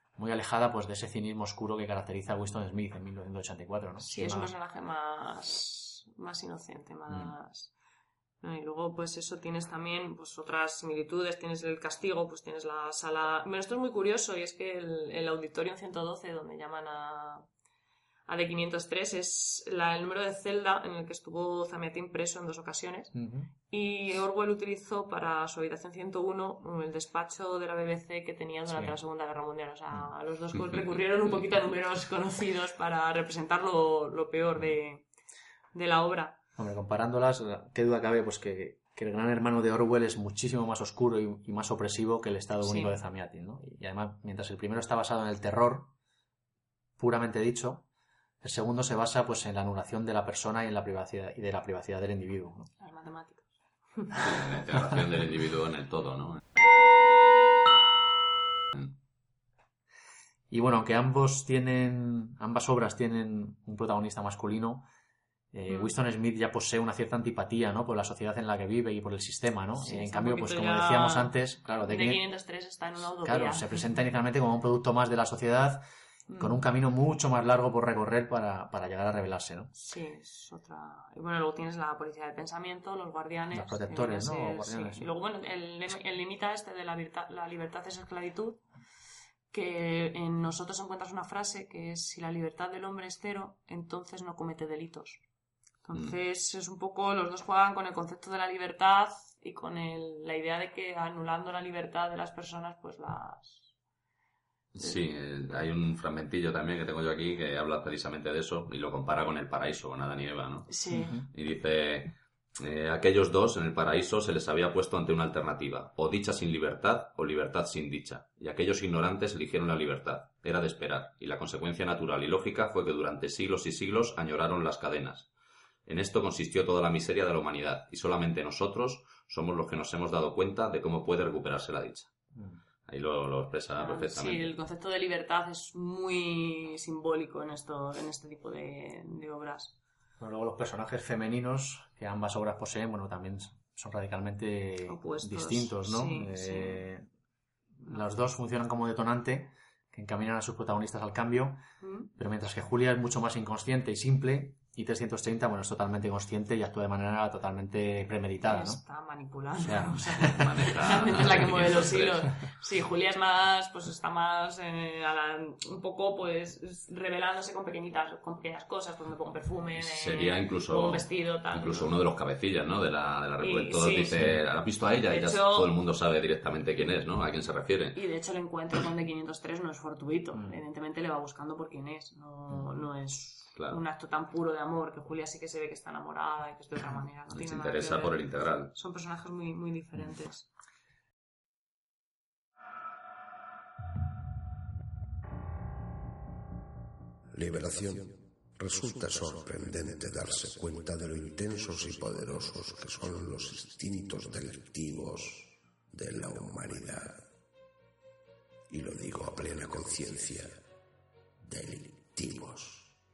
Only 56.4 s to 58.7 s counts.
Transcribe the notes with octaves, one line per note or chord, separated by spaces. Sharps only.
B4 A#5 C7
E6 F#7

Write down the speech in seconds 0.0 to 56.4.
muy alejada pues de ese cinismo oscuro que caracteriza a Winston Smith en 1984, ¿no? sí, es un personaje más, más inocente, más... ¿no? Y luego, pues eso, tienes también pues otras similitudes, tienes el castigo, pues tienes la sala... Bueno, esto es muy curioso y es que el, el Auditorium 112, donde llaman a, a D503, es la- el número de celda en el que estuvo Zamiatin preso en dos ocasiones. Ujú. Y Orwell utilizó para su habitación 101 el despacho de la BBC que tenían durante Sí. la Segunda Guerra Mundial. O sea, los dos recurrieron un poquito a números conocidos para representar lo, lo peor de, de la obra. Hombre, comparándolas, qué duda cabe pues que, que el gran hermano de Orwell es muchísimo más oscuro y, y más opresivo que el Estado Sí. Único de Zamiatin, ¿no? Y además, mientras el primero está basado en el terror, puramente dicho, el segundo se basa pues en la anulación de la persona y en la privacidad y de la privacidad del individuo. ¿no? Las matemáticas. La integración del individuo en el todo, ¿no?